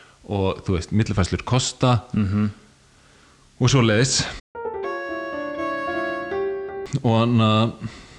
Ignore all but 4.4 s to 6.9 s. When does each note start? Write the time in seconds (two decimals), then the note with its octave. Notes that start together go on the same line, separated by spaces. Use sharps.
4.55 A#4
4.65 A4
4.74 G4
4.84 F4 C#5
5.09 E4
5.33 D4
5.57 E4 C#5
5.87 F4
5.94 E4
6.31 G4
6.68 G4